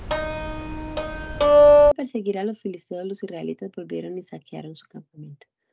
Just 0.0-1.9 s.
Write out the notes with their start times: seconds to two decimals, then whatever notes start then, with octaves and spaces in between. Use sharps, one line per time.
0.11 D#4
0.97 D#4
1.41 D4